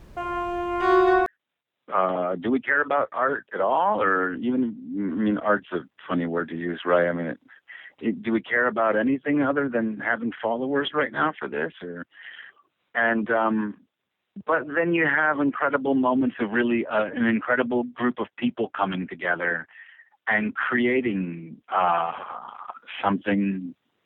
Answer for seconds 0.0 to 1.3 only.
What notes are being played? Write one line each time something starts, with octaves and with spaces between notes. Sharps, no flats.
F4
F#4